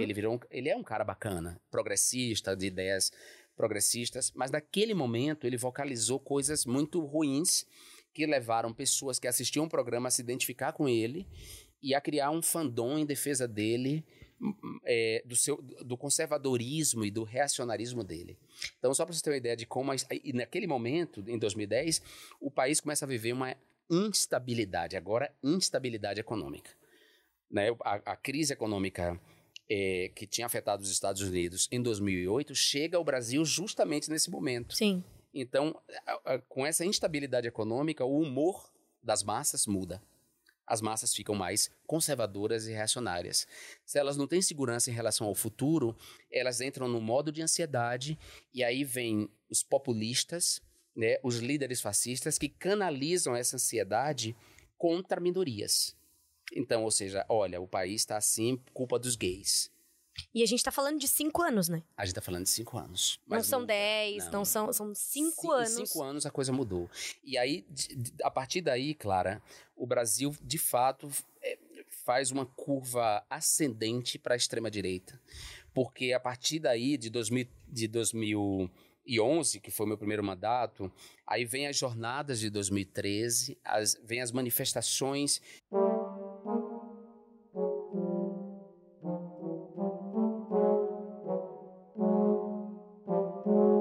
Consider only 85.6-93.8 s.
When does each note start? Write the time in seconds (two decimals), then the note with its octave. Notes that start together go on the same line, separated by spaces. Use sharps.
85.73 G3 A3
86.46 G#3 A#3
87.55 F#3 G#3
87.93 F3 G3
89.03 D#3 F3
89.40 E3 F#3
89.76 F3 G3
90.14 G3 A3
90.51 F#3 G#3
91.24 E3 F#3
91.97 F#3 G#3
93.08 F3 G3
93.45 F#3 G#3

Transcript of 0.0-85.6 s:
Ele virou um, ele é um cara bacana, progressista, de ideias progressistas, mas naquele momento ele vocalizou coisas muito ruins que levaram pessoas que assistiam o programa a se identificar com ele e a criar um fandom em defesa dele, é, do, seu, do conservadorismo e do reacionarismo dele. Então, só para você ter uma ideia de como. E naquele momento, em 2010, o país começa a viver uma instabilidade, agora instabilidade econômica. Né? A, a crise econômica é, que tinha afetado os Estados Unidos em 2008 chega ao Brasil justamente nesse momento. Sim. Então, a, a, com essa instabilidade econômica, o humor das massas muda as massas ficam mais conservadoras e reacionárias. Se elas não têm segurança em relação ao futuro, elas entram no modo de ansiedade e aí vêm os populistas, né, os líderes fascistas que canalizam essa ansiedade contra minorias. Então, ou seja, olha, o país está assim, culpa dos gays. E a gente tá falando de cinco anos, né? A gente tá falando de cinco anos. Não são dez, não. não, são, são cinco, anos. Em cinco anos a coisa mudou. E aí, a partir daí, Clara, o Brasil, de fato, é, faz uma curva ascendente para a extrema-direita. Porque a partir daí, de, 2000, de 2011, que foi o meu primeiro mandato, aí vem as jornadas de 2013, as, vem as manifestações